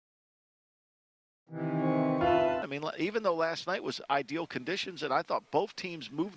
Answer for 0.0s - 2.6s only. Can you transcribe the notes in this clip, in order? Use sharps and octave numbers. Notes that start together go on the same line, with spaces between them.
C3 D#3 E3
C4 C#6
F4 B4 E5 A5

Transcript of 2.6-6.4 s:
I mean, even though last night was ideal conditions, and I thought both teams moved